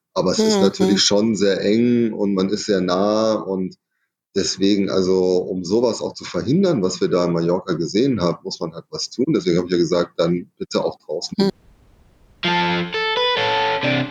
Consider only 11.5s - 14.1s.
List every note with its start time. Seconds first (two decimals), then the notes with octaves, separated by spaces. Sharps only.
12.45 F3 A4
12.94 A4
13.17 B4
13.37 C#4 A4
13.83 C3 D4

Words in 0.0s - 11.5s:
aber es mhm. ist natürlich schon sehr eng und man ist sehr nah und deswegen, also um sowas auch zu verhindern, was wir da in Mallorca gesehen haben, muss man halt was tun. Deswegen habe ich ja gesagt, dann bitte auch draußen die mhm.